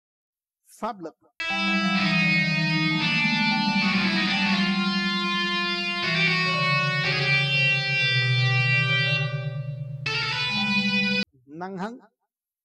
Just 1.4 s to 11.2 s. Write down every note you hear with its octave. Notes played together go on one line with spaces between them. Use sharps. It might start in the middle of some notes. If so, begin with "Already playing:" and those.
Already playing: E4
G3
F#3
F3
D4
E3 D#4
D3
D#3
E3
F#3
A3
A#3 D4
G#3
G#3
G3
F#3
F#3 F#4
F4
E4
D#4
G3 D4
F#3 F#4
F3 F4
E3 F#4
G4
F#4
C#3
D3
C#3 G4
G#4
G4
C3
B2
C3
B2
D3
D#3
D3
C#3
D3
A4
A#4
A4
B4
G#3
G3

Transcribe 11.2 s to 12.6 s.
năng hấn,